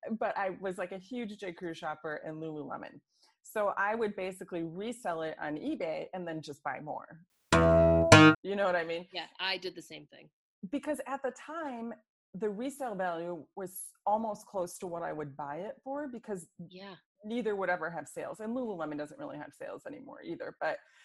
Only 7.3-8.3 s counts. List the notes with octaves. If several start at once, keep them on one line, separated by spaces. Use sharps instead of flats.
E2
D#3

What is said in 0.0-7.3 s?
but I was like a huge J. Crew shopper in Lululemon. So I would basically resell it on eBay and then just buy more.